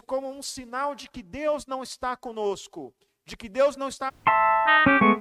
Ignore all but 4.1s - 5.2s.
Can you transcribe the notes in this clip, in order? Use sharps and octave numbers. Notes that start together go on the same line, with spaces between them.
E5 A5 C6
D#4
C#4 G4
G#3 A3 B3 C#6